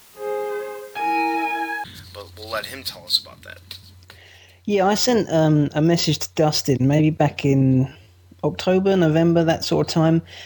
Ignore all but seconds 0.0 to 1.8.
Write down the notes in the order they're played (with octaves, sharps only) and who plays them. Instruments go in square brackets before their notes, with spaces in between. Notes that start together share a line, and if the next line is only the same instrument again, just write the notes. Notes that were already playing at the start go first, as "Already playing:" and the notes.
[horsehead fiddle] G#4 C5
[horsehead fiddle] E4 A#4 [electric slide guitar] G#5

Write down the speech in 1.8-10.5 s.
But we'll let him tell us about that. Yeah, I sent um, a message to Dustin maybe back in October, November, that sort of time,